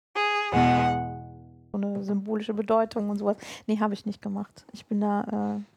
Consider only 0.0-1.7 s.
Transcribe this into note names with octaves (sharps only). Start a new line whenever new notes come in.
G#4
E2 B2 G#3 F#5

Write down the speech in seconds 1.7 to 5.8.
eine symbolische Bedeutung und sowas. Nee, habe ich nicht gemacht. Ich bin da